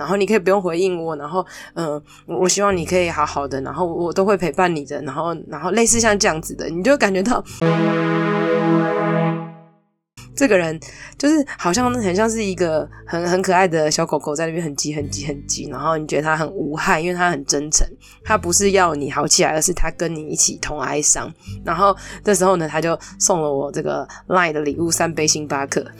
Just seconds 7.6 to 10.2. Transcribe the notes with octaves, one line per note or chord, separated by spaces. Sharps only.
E3 G#3